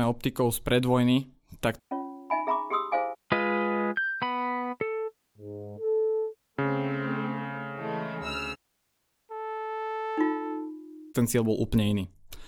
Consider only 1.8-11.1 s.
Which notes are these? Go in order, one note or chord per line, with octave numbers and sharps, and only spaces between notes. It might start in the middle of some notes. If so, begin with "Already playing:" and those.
C#4 F4 C#5
D#4 E5 G#5 B5
G#4 E5 A#5 B5 C#6 D6
G4 G#4 C6 D#6 E6
E4 G#4 C5 F5 G#5 D6
G#3 F4 B4 D#5
G6
B3 B5
A4
G#2
A4
C#3 A3 C4
E3 G#3 A3
D2 E6 F6
A4
D#4 F4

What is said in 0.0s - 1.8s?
optikou z predvojny, tak